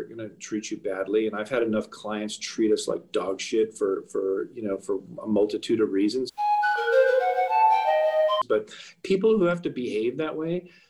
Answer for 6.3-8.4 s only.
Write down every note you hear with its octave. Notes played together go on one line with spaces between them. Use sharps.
G#5
F#6
A#4
C5
B4
F#5
F#5
A5
G5
D#5
D#5
C6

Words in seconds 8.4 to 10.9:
But people who have to behave that way,